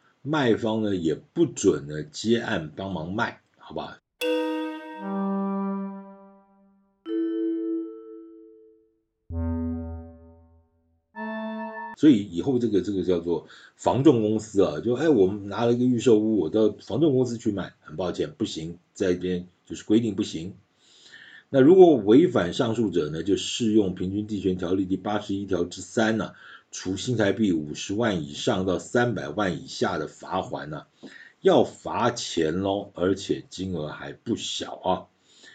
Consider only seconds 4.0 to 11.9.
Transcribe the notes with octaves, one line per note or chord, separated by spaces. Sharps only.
D#4 B4 E7 F7
G3
E4 A4
E2
A3 A5 A#5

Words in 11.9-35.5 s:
所以以后这个这个叫做房仲公司啊，就哎我们拿了一个预售屋，我到房仲公司去卖，很抱歉不行，在这边就是规定不行。那如果违反上述者呢，就适用平均地权条例第八十一条之三呢。处新台币五十万以上到三百万以下的罚锾呢，要罚钱喽，而且金额还不小啊。